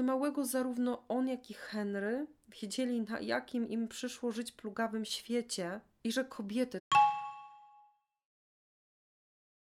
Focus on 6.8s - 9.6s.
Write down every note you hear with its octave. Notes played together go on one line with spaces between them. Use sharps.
G#5 C#6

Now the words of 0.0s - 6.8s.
małego zarówno on, jak i Henry wiedzieli, na jakim im przyszło żyć plugawym świecie i że kobiety